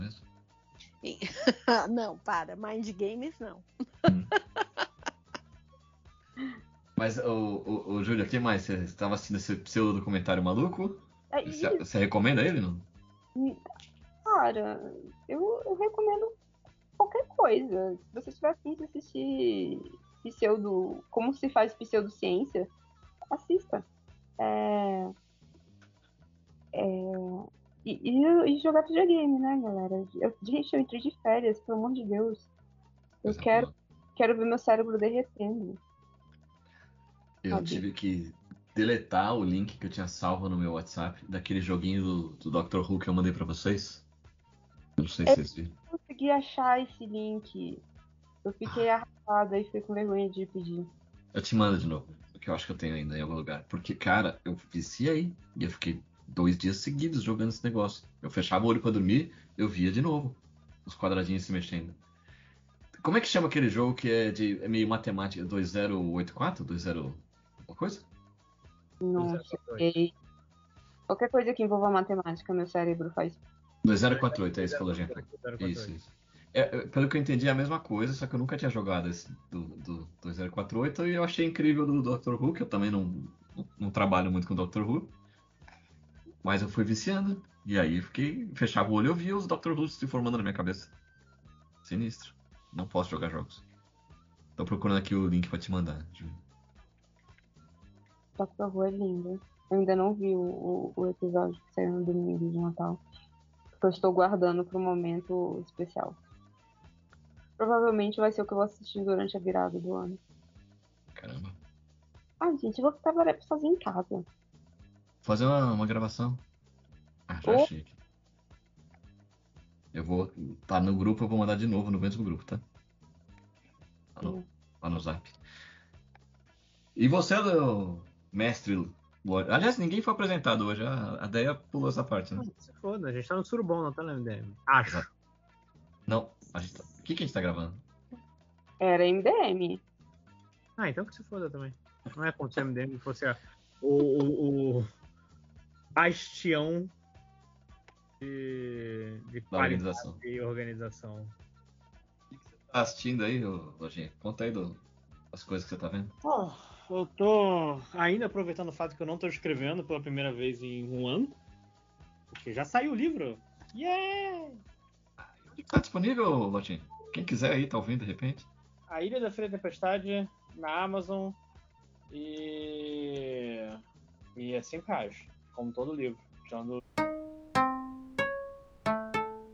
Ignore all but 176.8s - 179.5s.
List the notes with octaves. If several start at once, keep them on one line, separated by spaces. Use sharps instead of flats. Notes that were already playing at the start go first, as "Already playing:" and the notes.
D#4
C4
C#5
A3
A4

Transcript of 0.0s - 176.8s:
mesmo? não, para. Mind Games, não. Mas, o, o, o Júlio, o que mais? Você estava assistindo esse pseudo documentário maluco? É, Você, e, você recomenda ele, não? cara, eu, eu recomendo qualquer coisa. Se você tiver afim de assistir pseudo. Como se faz pseudociência, assista. É. É, e, e- e jogar videogame, né, galera? Eu- gente, eu entrei de férias, pelo amor de Deus. Eu quero, quero ver meu cérebro derretendo. Eu Sabe? tive que deletar o link que eu tinha salvo no meu WhatsApp daquele joguinho do, do Dr. Who que eu mandei pra vocês. Eu não sei se vocês viram. Eu consegui achar esse link. Eu fiquei arrasada e fiquei com vergonha de pedir. Eu te mando de novo, que eu acho que eu tenho ainda em algum lugar. Porque, cara, eu viciei e eu fiquei dois dias seguidos jogando esse negócio. Eu fechava o olho pra dormir, eu via de novo os quadradinhos se mexendo. Como é que chama aquele jogo que é de é meio matemática? 2084? 20 alguma coisa? Não sei. Qualquer coisa que envolva matemática, meu cérebro faz. 2048, é isso que falou. Isso, isso. É, é, pelo que eu entendi, é a mesma coisa, só que eu nunca tinha jogado esse do, do 2048 e eu achei incrível do Dr. Who, que eu também não, não, não trabalho muito com Dr. Who. Mas eu fui viciando. E aí fiquei. Fechava o olho e eu via os Dr. Who se formando na minha cabeça. Sinistro. Não posso jogar jogos. Tô procurando aqui o link pra te mandar. Júlio. Doctor Who é lindo. Eu ainda não vi o, o, o episódio que saiu no domingo de Natal. Porque eu estou guardando para um momento especial. Provavelmente vai ser o que eu vou assistir durante a virada do ano. Caramba. Ai, gente, eu vou trabalhar sozinha em casa. Fazer uma, uma gravação. Ah, já Ô. achei aqui. Eu vou. Tá no grupo, eu vou mandar de novo no mesmo grupo, tá? Lá no, lá no zap. E você, mestre? Aliás, ninguém foi apresentado hoje. A, Deia pulou essa parte, né? Se foda, a gente tá no surubom, não tá no MDM. Acho. Não, a gente tá... O que, que a gente tá gravando? Era MDM. Ah, então que se foda também. Não é como se o MDM fosse a- o, o, o bastião de, de organização. e organização. Tá assistindo aí, Lojinha? Conta aí do, as coisas que você tá vendo. Bom, eu tô ainda aproveitando o fato que eu não tô escrevendo pela primeira vez em um ano. Porque já saiu o livro. Yeah! Tá disponível, Lojinha? Quem quiser aí, tá ouvindo de repente? A Ilha da Freia Tempestade na Amazon e. E é 5 reais, como todo livro, tirando